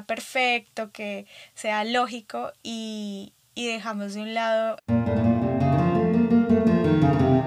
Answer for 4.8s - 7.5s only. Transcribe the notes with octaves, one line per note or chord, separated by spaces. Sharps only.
A#2
A2
A2
A#2
C3
C#3
D#3
F3
A3
A#3
A#3
A3
F3
D#3
C#3
C#3
C3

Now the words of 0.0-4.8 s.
perfecto, que sea lógico y, dejamos de un lado